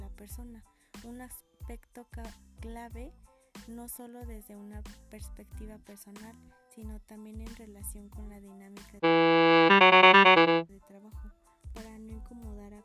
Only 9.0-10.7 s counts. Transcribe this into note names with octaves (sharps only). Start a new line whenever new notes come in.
E3
G3
F#3
F#3
F#3
G3
F#3
E3
E3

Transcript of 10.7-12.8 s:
de trabajo, para no